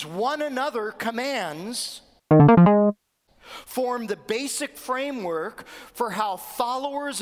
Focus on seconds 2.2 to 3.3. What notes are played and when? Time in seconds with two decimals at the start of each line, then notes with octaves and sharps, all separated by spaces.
2.31 D#3
2.40 D3
2.48 A#3
2.57 F3
2.66 G#3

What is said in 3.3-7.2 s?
form the basic framework for how followers